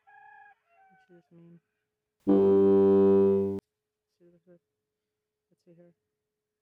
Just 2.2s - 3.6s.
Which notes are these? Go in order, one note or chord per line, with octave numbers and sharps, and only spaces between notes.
G2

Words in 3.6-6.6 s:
Let's see, here.